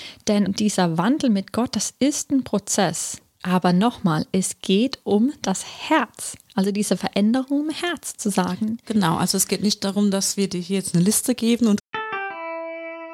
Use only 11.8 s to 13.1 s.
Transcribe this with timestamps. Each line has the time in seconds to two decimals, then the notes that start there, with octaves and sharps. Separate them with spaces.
11.94 A4
12.13 G4
12.30 E4